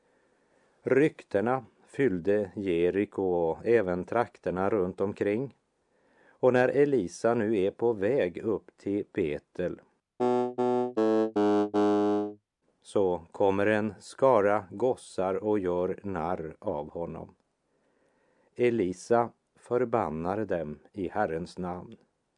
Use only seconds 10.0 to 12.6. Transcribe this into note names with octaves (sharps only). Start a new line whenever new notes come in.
B2
B2
A2
G#2
G#2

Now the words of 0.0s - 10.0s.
Ryktena fyllde Jeriko och även trakterna runt omkring. Och när Elisa nu är på väg upp till Betel